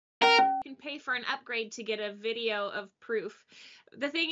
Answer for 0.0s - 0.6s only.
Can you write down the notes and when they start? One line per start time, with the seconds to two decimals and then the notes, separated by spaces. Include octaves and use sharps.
0.23 C#4 A#4
0.38 C#4